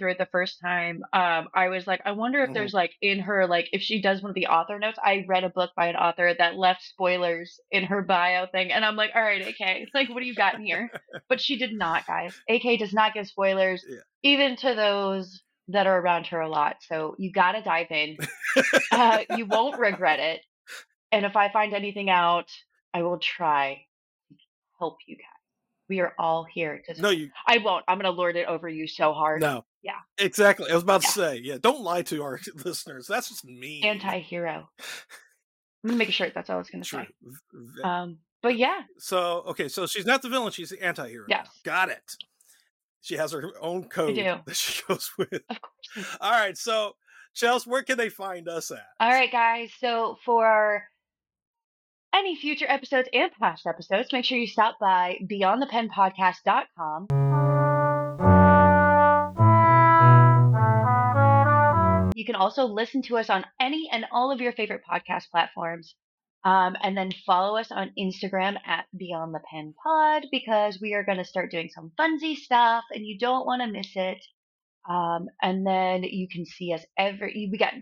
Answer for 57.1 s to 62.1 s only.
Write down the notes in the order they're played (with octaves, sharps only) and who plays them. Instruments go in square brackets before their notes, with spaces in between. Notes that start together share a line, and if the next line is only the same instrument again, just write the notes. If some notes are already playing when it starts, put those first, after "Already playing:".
Already playing: [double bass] C#3
[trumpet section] D4
[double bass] F#2 [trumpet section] D4
[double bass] A2 [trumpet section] E4
[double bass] B2
B2
[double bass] A2 [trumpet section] A3
[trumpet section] B3
[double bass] A2 [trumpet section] C#4
[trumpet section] D4
[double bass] F#2 [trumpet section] E4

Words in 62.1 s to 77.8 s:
You can also listen to us on any and all of your favorite podcast platforms. Um, and then follow us on Instagram at Beyond the Pod because we are going to start doing some funsy stuff and you don't want to miss it. Um, and then you can see us every, we got